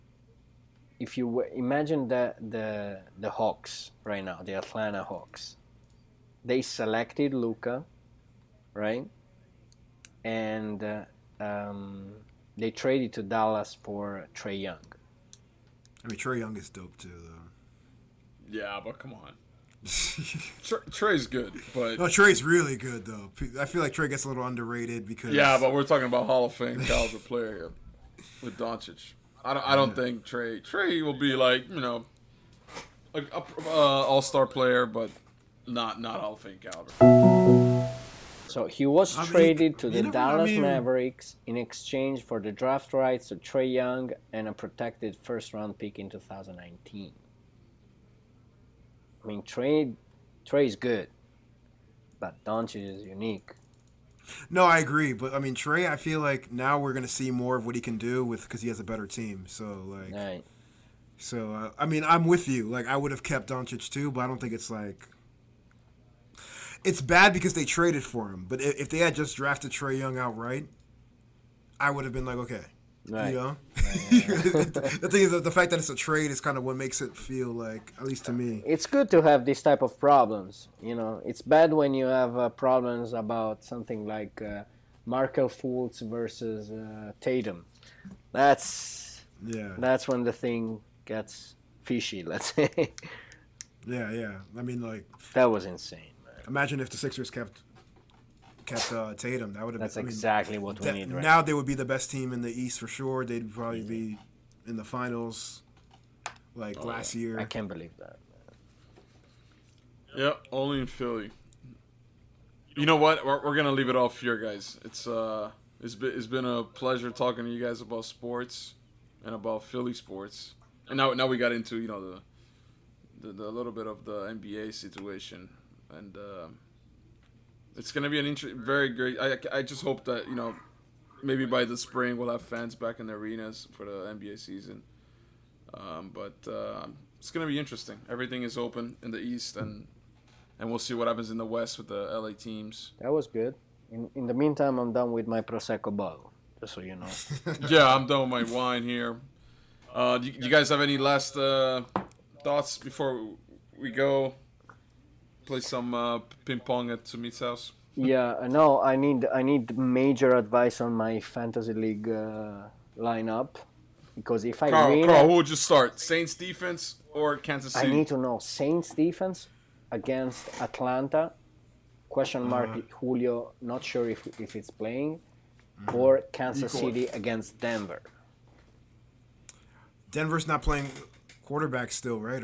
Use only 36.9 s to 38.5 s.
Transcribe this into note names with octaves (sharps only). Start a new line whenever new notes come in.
B2 E5
F#3
B2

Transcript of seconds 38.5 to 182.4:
So he was I mean, traded to the know, I Dallas mean- Mavericks in exchange for the draft rights to Trae Young and a protected first round pick in 2019. I mean, Trae, Trae's good, but Doncic is unique. no, I agree. But I mean, Trae, I feel like now we're gonna see more of what he can do with because he has a better team. So like, Right. so uh, I mean, I'm with you. Like, I would have kept Doncic too, but I don't think it's like. It's bad because they traded for him, but if, they had just drafted Trae Young outright, I would have been like, okay, Right. you know. the thing is, that the fact that it's a trade is kind of what makes it feel like, at least to me. It's good to have this type of problems. You know, it's bad when you have uh, problems about something like uh, Markelle Fultz versus uh, Tatum. That's Yeah. that's when the thing gets fishy. Let's say. Yeah, yeah. I mean, like, That was insane. Man. imagine if the Sixers kept kept uh, Tatum. That would have That's been I mean, exactly what we that- need right now they would be the best team in the East for sure. They'd probably be in the finals like Oh, last year. I can't believe that. Yeah, only in Philly. You know what? We're, we're gonna leave it off here, guys. It's uh, it's been it's been a pleasure talking to you guys about sports and about Philly sports. And now now we got into you know the the, the little bit of the NBA situation, and uh, it's gonna be an inter- very great. I I just hope that you know maybe by the spring we'll have fans back in the arenas for the NBA season. Um, but uh, it's gonna be interesting. Everything is open in the East, and and we'll see what happens in the West with the LA teams. That was good. In, in the meantime, I'm done with my prosecco bottle. Just so you know. yeah, I'm done with my wine here. Uh, do, you, do you guys have any last uh, thoughts before we go? Play some uh, ping pong at Sumit's house. yeah, no, I need I need major advice on my fantasy league uh, lineup because if I Karl, win, Karl, who would you start? Saints defense or Kansas City? I need to know Saints defense against Atlanta. Question mark Julio, not sure if if it's playing, or Kansas Equal. City against Denver. Denver's not playing quarterback still, right?